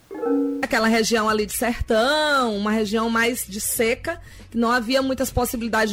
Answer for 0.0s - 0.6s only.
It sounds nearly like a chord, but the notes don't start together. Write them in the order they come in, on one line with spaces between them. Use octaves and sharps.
G4 D#4 B4 A#4 C#4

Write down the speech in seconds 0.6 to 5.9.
Aquela região ali de sertão, uma região mais de seca, que não havia muitas possibilidades